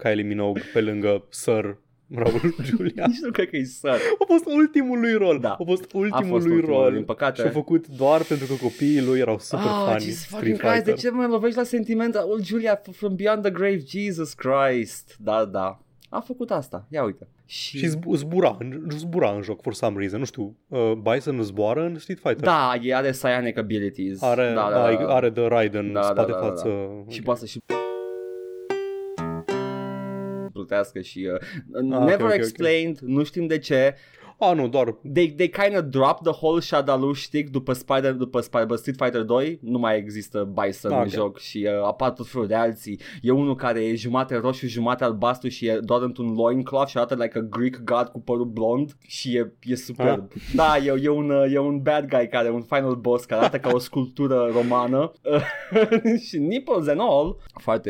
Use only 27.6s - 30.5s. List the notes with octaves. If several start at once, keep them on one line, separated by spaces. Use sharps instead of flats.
F#4 A#4 D5
G4
E2
C3 G3 G4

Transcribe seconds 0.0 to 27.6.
Kylie Minogue pe lângă Sir Raul Julia. Nici nu cred că e săr. A fost ultimul lui rol. Da. A fost ultimul fost lui ultimul, rol. din păcate. Și a făcut doar pentru că copiii lui erau super Ah, fani Jesus Street fucking Christ, de Fighter. ce mă lovești la sentiment? Oh, Julia, from beyond the grave, Jesus Christ. Da, da. A făcut asta, ia uite. Și, Și zb- zbura, în- zbura în joc for some reason. Nu știu, uh, Bison zbura în Street Fighter. da, e are psionic abilities. Are, da, da, da, are The Ride în Da, da, spate da, da, față. da. Și poate să și